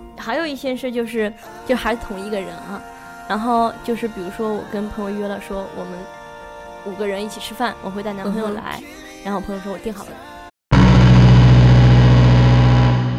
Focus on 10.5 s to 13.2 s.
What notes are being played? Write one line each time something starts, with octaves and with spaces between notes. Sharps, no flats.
B1 C#3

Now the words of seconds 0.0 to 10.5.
还有一些事就是，就还是同一个人啊。然后就是比如说，我跟朋友约了说我们五个人一起吃饭，我会带男朋友来。然后我朋友说我订好了